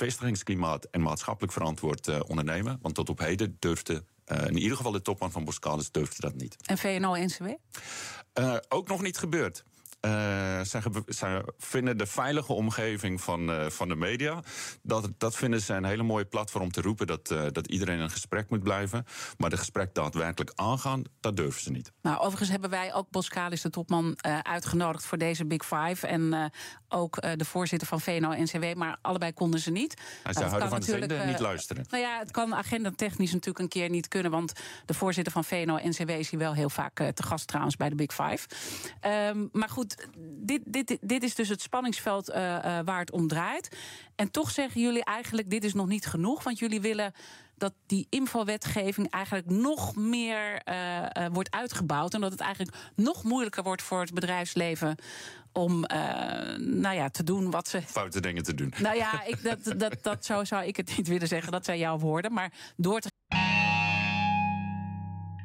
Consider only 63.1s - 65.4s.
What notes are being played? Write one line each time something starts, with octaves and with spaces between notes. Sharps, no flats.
G2 E3 G3 G#5 A#5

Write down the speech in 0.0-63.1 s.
vestigingsklimaat en maatschappelijk verantwoord uh, ondernemen. Want tot op heden durfde uh, in ieder geval de topman van Boskalis durfde dat niet. En VNO-NCW? Uh, ook nog niet gebeurd. Uh, zij, zij, vinden de veilige omgeving van, uh, van de media. Dat, dat vinden ze een hele mooie platform om te roepen dat, uh, dat iedereen in een gesprek moet blijven. Maar de gesprek daadwerkelijk aangaan, dat durven ze niet. Nou, overigens hebben wij ook Boskalis, de topman, uitgenodigd voor deze Big Five. En ook de voorzitter van VNO-NCW, maar allebei konden ze niet. Hij zou houden van niet luisteren. Nou ja, het kan agendatechnisch natuurlijk een keer niet kunnen. Want de voorzitter van VNO-NCW is hier wel heel vaak te gast trouwens bij de Big Five. Um, maar goed, dit, dit, dit, dit is dus het spanningsveld uh, uh, waar het om draait. En toch zeggen jullie eigenlijk: dit is nog niet genoeg. Want jullie willen dat die infowetgeving eigenlijk nog meer uh, wordt uitgebouwd. En dat het eigenlijk nog moeilijker wordt voor het bedrijfsleven om uh, nou ja, te doen wat ze. Foute dingen te doen. Nou ja, ik, dat, dat, dat zo zou ik het niet willen zeggen. Dat zijn jouw woorden. Maar door te